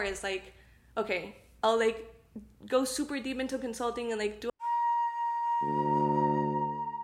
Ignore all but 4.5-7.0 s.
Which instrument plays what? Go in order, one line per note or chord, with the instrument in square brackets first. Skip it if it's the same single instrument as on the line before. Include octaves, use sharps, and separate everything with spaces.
[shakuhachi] A#5
[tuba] D2